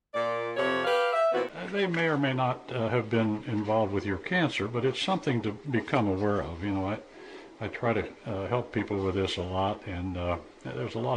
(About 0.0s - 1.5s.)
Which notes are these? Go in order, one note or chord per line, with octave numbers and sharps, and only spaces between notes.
A#2 D5
F2 C3 C#5
G4 B4 F5
E5
A#2 E3 B3 C4 F#4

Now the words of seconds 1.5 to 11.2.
they may or may not uh, have been involved with your cancer, but it's something to become aware of. You know, I, I try to uh, help people with this a lot, and uh, there's a lot